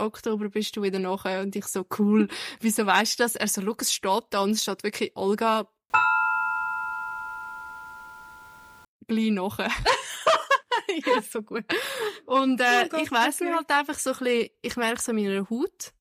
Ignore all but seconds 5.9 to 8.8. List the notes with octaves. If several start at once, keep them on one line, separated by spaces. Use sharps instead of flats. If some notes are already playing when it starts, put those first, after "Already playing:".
A5 B5 E6 F6 E7